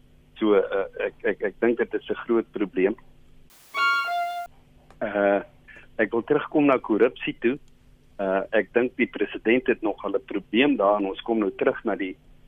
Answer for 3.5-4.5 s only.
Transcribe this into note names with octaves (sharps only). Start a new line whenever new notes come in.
C#6 F6
F5